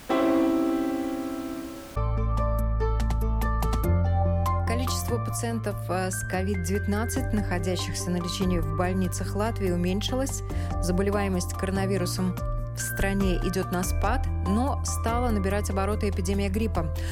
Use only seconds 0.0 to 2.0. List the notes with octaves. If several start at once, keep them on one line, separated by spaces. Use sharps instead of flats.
C4 C#4 E4 G4 C5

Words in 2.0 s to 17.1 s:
Количество пациентов э, с COVID-19, находящихся на лечении в больницах Латвии, уменьшилось. Заболеваемость коронавирусом в стране идет на спад, но стала набирать обороты эпидемия гриппа.